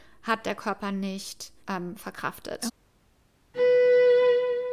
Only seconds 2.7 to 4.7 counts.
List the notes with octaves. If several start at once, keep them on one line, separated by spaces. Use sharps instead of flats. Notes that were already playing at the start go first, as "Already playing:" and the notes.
B4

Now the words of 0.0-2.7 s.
hat der Körper nicht ähm, verkraftet.